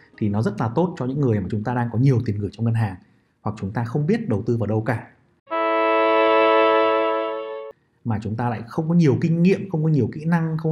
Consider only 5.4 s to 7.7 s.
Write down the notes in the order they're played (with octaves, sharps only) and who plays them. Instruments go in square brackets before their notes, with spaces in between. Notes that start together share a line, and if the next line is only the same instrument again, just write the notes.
[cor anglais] E4 [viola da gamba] A4 C#5